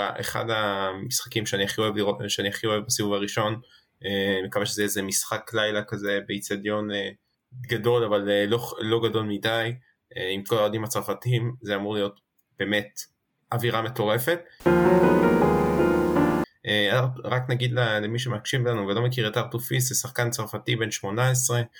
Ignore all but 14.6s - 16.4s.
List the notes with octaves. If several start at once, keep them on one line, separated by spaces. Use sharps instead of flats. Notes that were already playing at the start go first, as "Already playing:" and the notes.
D#2 F3 F4
F#3 F#4
D#3 G#3 B3 B4
A#3 A#4
D#2 G#3 G#4
D#3 F3 G#3 F4
D#2 D4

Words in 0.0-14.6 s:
אחד המשחקים שאני הכי אוהב שאני הכי אוהב בסיבוב הראשון מקווה שזה איזה משחק לילה כזה באיצטדיון גדול אבל לא, לא גדול מדי עם כל האוהדים הצרפתים זה אמור להיות באמת אווירה מטורפת.